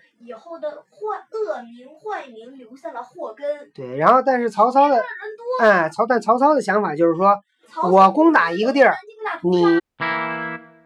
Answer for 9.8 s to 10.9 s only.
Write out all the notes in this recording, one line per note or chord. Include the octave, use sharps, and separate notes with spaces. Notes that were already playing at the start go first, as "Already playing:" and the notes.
E3 A#3 E4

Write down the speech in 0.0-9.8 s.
以后的坏恶名坏名留下了祸根。对，然后但是曹操的，哎，曹但曹操的想法就是说。我攻打一个地儿，你